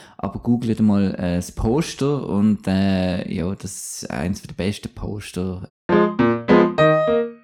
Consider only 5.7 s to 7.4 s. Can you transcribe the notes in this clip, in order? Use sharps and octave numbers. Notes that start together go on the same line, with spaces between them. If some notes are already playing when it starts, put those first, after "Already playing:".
F3 G#3
A#2
F3 G#3 B3
D#3 D#5
A#3